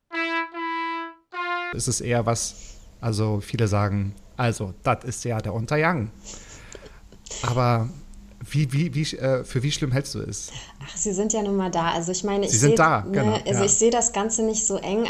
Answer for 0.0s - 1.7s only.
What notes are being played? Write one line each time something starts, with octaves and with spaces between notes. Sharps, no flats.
E4
E4
F4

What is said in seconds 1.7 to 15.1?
Ist es eher was, also viele sagen, also, das ist ja der Unterjang. Aber wie, wie, wie, äh, für wie schlimm hältst du es? Ach, sie sind ja nun mal da. Also ich meine, ich sie sind seh, da, ne, genau. Also ja. ich sehe das Ganze nicht so eng.